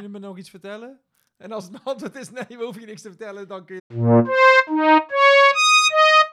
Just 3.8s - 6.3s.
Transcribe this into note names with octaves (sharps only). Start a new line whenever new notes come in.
A#2
C5
D#4
C#5
D#6
D#5